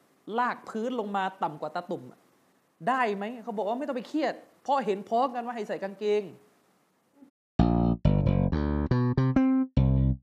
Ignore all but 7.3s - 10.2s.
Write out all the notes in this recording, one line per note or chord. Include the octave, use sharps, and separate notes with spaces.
A#1
G1
F#1
D2
B2
C3
C4
C2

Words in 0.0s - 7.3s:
ลากพื้นลงมาต่ำกว่าตาตุ่มได้ไหมเขาบอกว่าไม่ต้องไปเครียด เพราะเห็นพ้องกันว่าให้ใส่กางเกง